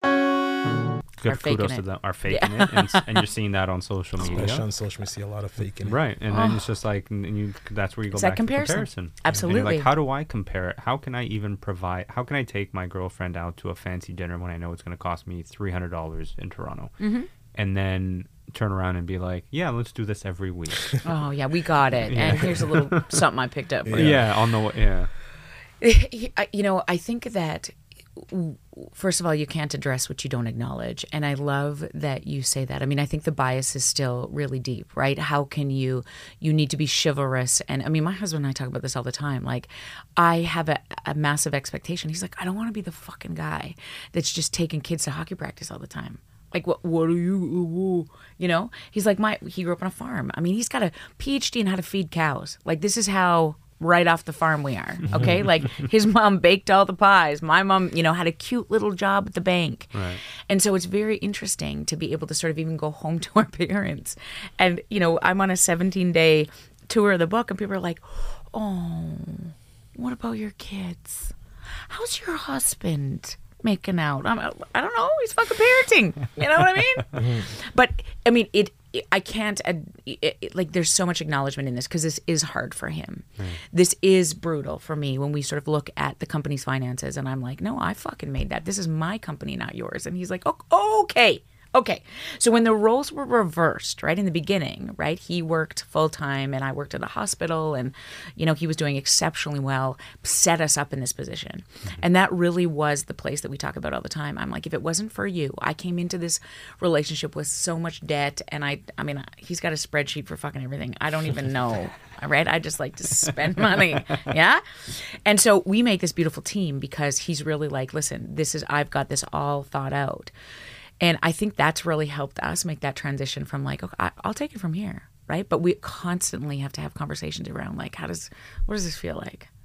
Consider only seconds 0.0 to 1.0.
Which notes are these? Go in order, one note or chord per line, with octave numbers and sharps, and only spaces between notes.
C#4 F#4
A#2 D3 D#3